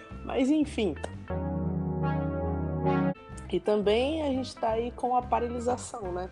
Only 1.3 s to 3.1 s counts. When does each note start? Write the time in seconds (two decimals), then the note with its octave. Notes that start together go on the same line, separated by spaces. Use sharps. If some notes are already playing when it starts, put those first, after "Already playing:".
Already playing: E2 D#3 F#3 C#4
1.60 E2
2.01 D#3 F#3 C#4
2.42 E2
2.83 D#3 F#3 C#4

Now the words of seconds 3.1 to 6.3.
E também a gente tá aí com a paralisação, né?